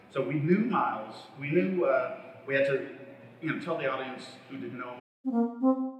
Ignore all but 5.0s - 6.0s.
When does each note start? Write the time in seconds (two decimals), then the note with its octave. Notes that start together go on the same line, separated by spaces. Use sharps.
5.25 C4
5.31 A#3
5.60 C4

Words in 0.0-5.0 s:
So we knew Miles. We knew uh, we had to, you know, tell the audience who didn't know him,